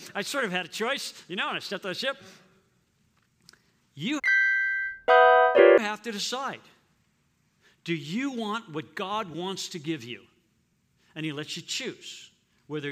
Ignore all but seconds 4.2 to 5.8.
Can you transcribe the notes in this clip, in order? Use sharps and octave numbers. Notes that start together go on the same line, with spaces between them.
G6 B6 C7
B4 E5 F#5 B5 D#6 G6
F4 G4 A#4 B4 C#5 D5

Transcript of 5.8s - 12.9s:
have to decide. Do you want what God wants to give you? And He lets you choose whether